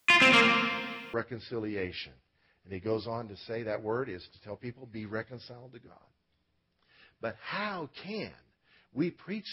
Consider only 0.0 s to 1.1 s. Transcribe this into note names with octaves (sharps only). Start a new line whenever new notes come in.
F4
C4
A#3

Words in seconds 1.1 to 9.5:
reconciliation. And he goes on to say that word is to tell people, be reconciled to God. But how can we preach